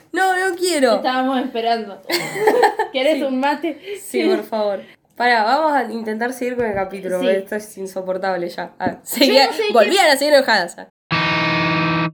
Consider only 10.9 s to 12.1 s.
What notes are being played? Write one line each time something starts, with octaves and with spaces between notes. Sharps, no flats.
E3 D#4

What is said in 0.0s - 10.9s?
No, no Te quiero. estábamos esperando. ¿Querés Sí. un mate? Sí, por favor. Pará, vamos a intentar seguir con el capítulo, Sí. porque esto es insoportable ya. Ah, seguía- no sé volvían a seguir enojadas.